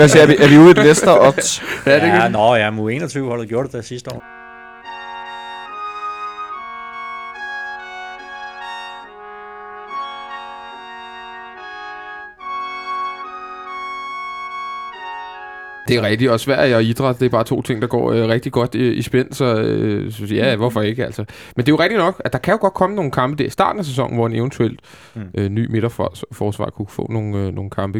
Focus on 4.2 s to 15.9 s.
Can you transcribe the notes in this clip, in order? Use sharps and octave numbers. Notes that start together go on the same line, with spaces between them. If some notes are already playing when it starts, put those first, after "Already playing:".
Already playing: A#3 F#4
A#3 C#4 F#4 A#5
A#5
G#3 D#4 F#4 D#6
A#3 F#4 C#6
C#6
A#3 C#4 F#4 G#5
F#5
A#3 C#4 F#4 G#5
A#5
G#3 F#4
A#3 C#4 F#4 C#6
A#5
A#3 F#4
G#3 D#4 F#4 G#5
G#5
A#3 C#4 F#4 C#6
A#3 C#4 F#4 D#6
C#6
A#3 F#4
C#6
G#3 C#4 F#4 A#5
G#5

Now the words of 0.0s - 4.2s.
Hvad siger vi? Er vi ude i et Leicester odds? Ja, det, ja, nå, ja, U21 holdet gjorde det der sidste år.